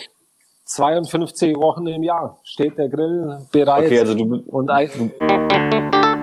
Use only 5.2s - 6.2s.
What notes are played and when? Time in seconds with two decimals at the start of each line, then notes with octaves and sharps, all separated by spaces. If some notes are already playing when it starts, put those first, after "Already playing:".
Already playing: D#2 D#3
5.29 G3
5.50 D2 D3 G3
5.72 A3
5.93 D2 D3 G4
6.03 A4